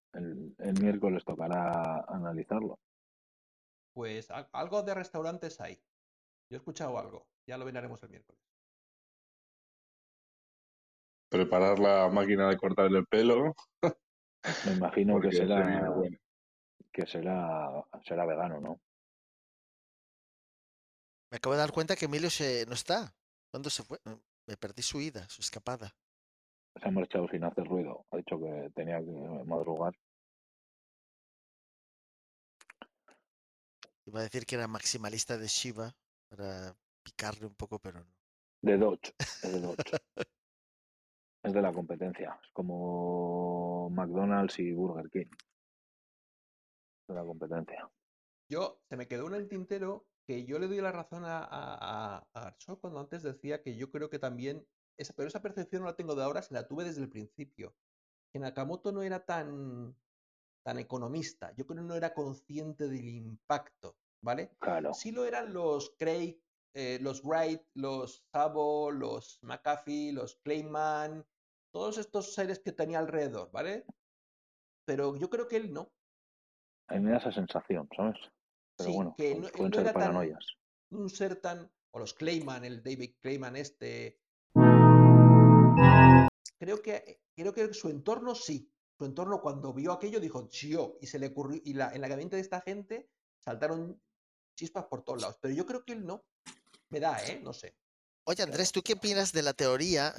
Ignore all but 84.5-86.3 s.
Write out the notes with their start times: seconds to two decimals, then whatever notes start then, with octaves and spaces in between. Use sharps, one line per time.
84.55 B2 E3 A3 D#4
85.77 F2 C3 B4 G#5 A#5 E7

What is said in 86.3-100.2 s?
creo que, creo que su entorno sí, su entorno cuando vio aquello dijo, chío, y se le ocurrió, y la, en la gabinete de esta gente saltaron chispas por todos lados, pero yo creo que él no, me da, ¿eh? No sé. Oye, Andrés, ¿tú qué opinas de la teoría?